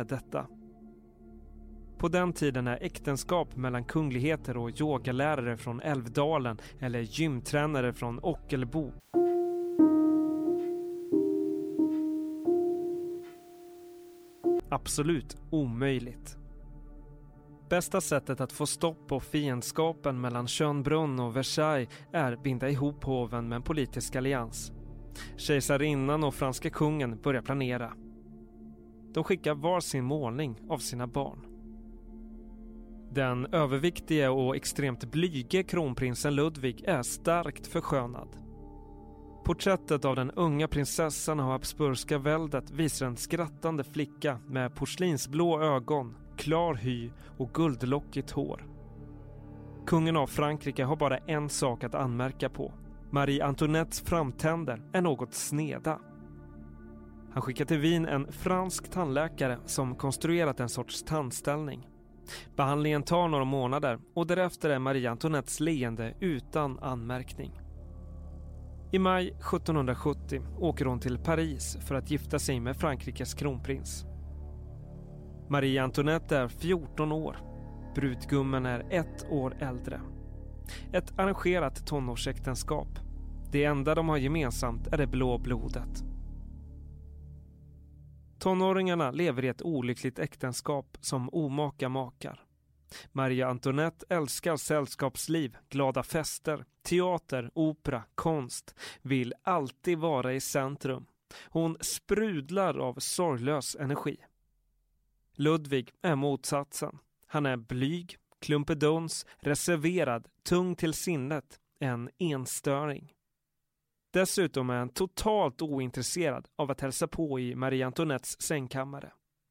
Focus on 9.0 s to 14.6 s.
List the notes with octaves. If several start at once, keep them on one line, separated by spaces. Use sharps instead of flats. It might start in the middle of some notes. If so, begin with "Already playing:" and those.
F4
D#4
F4
D#4 G4
D#4
F4
F4